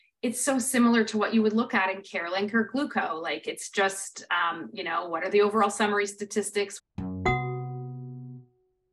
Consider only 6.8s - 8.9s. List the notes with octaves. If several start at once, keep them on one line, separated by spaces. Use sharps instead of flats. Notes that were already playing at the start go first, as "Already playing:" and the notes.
F#2
C3 B3 F#4 F#5 D#6